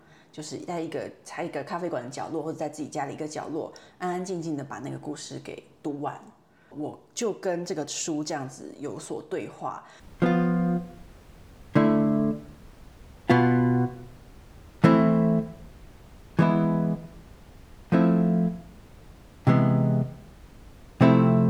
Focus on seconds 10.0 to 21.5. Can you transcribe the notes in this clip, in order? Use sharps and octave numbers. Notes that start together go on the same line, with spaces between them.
F3 B3 F4
D3 A3 E4
B2 B3 F4
E3 A3 C4 E4
E3 G#3 B3 E4
F3 A3 C4 E4
C3 E3 G#3 B3
C3 F3 A3 C4 E4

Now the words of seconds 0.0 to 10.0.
就是在一个在一个咖啡馆的角落，或者在自己家的一个角落，安安静静的把那个故事给读完。我就跟这个书这样子有所对话。